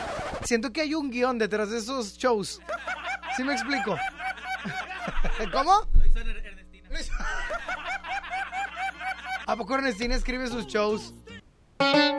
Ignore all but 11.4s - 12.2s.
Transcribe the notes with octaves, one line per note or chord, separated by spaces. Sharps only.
C#4
D4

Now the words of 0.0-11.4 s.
Siento que hay un guion detrás de esos shows. ¿Sí me explico? ¿Cómo? ¿A poco Ernestina escribe sus shows?